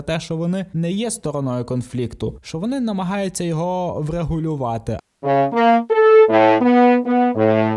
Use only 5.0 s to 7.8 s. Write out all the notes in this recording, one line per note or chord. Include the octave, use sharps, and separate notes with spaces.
C#3
A#3
A4
A2
B3
B3
A2